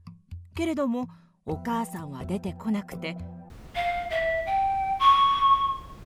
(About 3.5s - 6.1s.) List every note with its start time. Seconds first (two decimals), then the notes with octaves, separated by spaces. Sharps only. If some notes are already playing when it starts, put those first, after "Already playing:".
3.75 F5
4.10 E5
4.46 G5
4.99 C#6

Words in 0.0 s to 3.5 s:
けれどもお母さんは出てこなくて